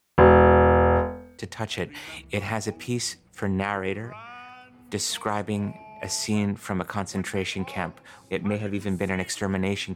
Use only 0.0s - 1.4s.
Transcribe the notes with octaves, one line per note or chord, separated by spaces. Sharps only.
E1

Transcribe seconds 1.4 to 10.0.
to touch it. It has a piece for narrator describing a scene from a concentration camp. It may have even been an extermination